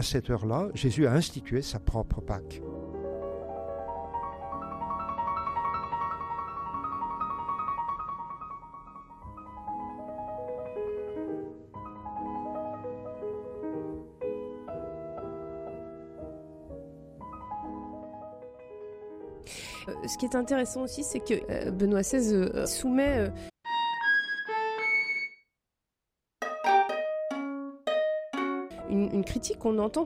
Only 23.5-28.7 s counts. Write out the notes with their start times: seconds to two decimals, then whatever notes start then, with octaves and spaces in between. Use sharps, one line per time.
23.67 A#5
24.03 G#6
24.48 A4
24.80 C#7
26.42 D#5
26.64 G4 G5 A#5
26.89 D#5
27.31 C#4
27.87 D#5
28.33 C#4 F#4